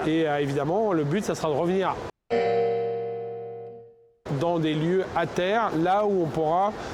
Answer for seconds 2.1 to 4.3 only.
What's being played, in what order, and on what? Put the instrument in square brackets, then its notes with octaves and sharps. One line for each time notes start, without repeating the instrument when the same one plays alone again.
[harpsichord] A#2 F#3 G3 A#3